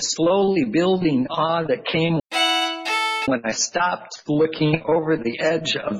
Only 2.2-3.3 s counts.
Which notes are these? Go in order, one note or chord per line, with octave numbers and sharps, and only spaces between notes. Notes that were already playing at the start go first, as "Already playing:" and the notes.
E4 F#5
A4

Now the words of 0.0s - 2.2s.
slowly building awe that came